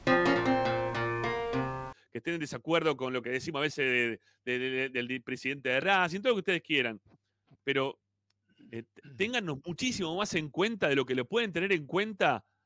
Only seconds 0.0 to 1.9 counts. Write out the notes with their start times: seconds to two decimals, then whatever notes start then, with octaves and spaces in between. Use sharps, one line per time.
0.07 F3 C4
0.25 A#3 C#4
0.36 A#2
0.45 C4
0.65 A#2
0.95 A#2
1.24 A#3
1.53 C3